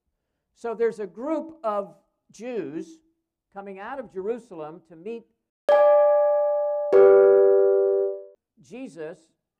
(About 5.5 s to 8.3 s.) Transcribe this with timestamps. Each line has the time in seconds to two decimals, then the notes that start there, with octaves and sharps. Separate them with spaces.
5.69 D5 G#5
6.93 G4 B4 D5